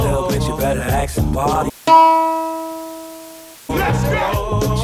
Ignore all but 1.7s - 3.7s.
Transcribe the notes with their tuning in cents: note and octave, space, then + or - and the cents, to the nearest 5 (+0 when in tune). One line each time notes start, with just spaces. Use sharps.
E4 -30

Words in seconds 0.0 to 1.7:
Little bitch, you better ask somebody.